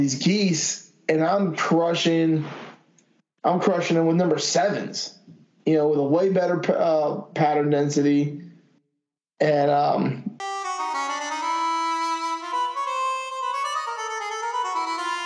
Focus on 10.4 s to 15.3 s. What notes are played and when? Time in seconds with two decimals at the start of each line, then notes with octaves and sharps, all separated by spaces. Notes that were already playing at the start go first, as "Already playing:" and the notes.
Already playing: G4
10.64 F#4
10.79 D#4
10.94 C#4
11.09 D4
11.20 D4
11.31 D#4
11.42 E4
12.42 F4
12.53 B4
12.76 C#5
12.86 C5
13.31 C5
13.41 B4
13.53 C#5
13.64 D5
13.75 D#5
13.87 A#4
13.97 A4
14.09 A4
14.20 G#4
14.31 A4
14.42 A#4
14.53 B4
14.64 F#4
14.75 E4
14.86 E4
14.98 F4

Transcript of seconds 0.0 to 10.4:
these geese, and I'm crushing. I'm crushing them with number sevens. You know, with a way better uh, pattern density, and um,